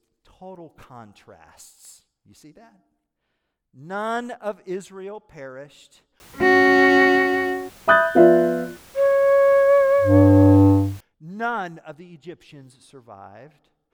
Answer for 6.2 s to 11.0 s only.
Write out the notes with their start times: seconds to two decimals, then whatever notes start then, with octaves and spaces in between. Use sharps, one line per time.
6.38 C#4 F#4
7.88 E5 B5 D#6 F#6 G6 A6
8.15 F3 B3 F4 D5 E5
8.96 C#5
10.01 G2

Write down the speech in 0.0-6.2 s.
total contrasts. You see that? None of Israel perished,